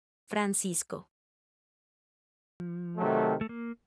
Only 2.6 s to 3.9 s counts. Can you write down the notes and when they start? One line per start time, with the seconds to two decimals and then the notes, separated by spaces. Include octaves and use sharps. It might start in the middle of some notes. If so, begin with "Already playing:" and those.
Already playing: F3
2.97 C3 D#3 F#3 A3
3.41 A3
3.49 A#3